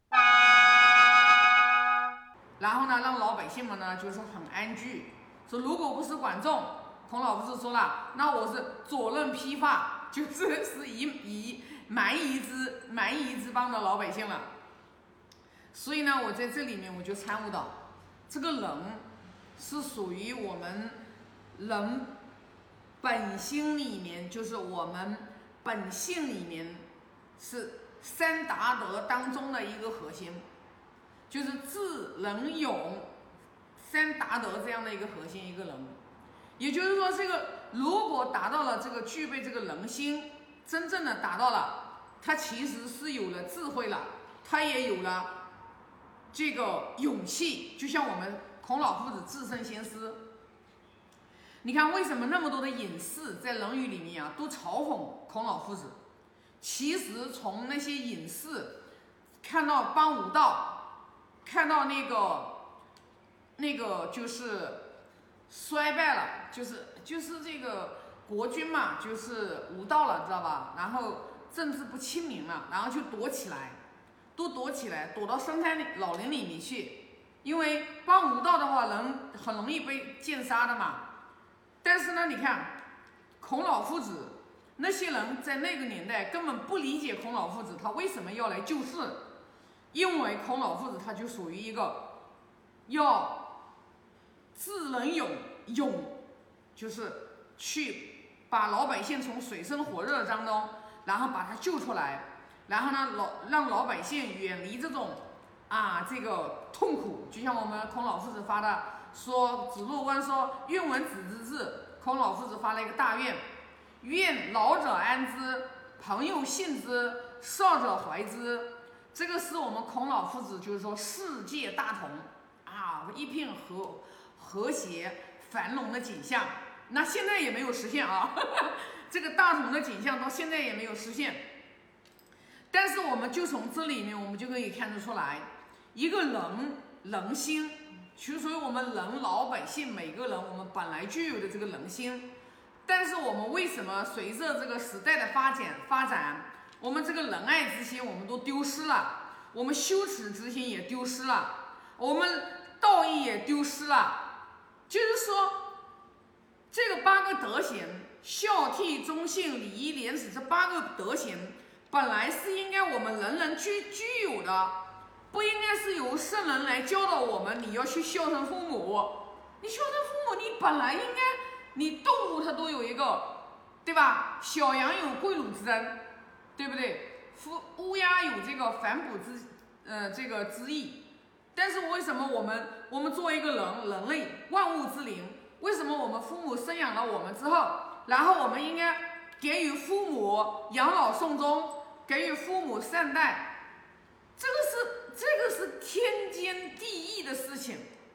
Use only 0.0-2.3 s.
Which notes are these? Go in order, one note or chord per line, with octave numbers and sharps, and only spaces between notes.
B3 F#5 G#5 D#6